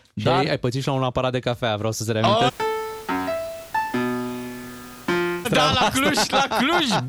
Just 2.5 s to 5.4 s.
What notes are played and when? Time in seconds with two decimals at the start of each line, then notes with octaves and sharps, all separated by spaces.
2.60 A4
3.09 F#2
3.27 E5
3.74 A5
3.94 B2
5.08 F3